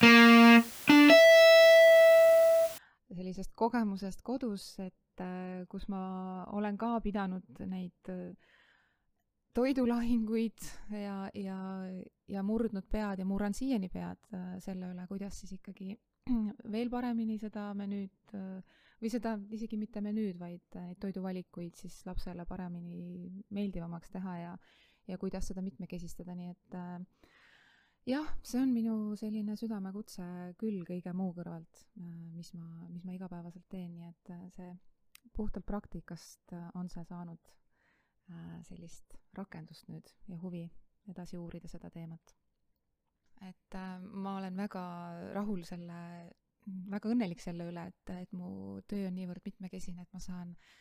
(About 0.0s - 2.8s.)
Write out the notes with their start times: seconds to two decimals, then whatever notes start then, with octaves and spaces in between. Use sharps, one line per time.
0.03 A#3
0.89 D4
1.10 E5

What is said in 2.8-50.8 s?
sellisest kogemusest kodus, et äh, kus ma olen ka pidanud neid äh, toidulahinguid ja, ja, ja murdnud pead ja murran siiani pead äh, selle üle, kuidas siis ikkagi veel paremini seda menüüd või seda isegi mitte menüüd, vaid neid toiduvalikuid siis lapsele paremini meeldivamaks teha ja, ja kuidas seda mitmekesistada, nii et äh, jah, see on minu selline südamekutse küll kõige muu kõrvalt, äh, mis ma, mis ma igapäevaselt teen, nii et äh, see puhtalt praktikast äh, on see saanud sellist rakendust nüüd ja huvi edasi uurida seda teemat. et ma olen väga rahul selle, väga õnnelik selle üle, et, et mu töö on niivõrd mitmekesine, et ma saan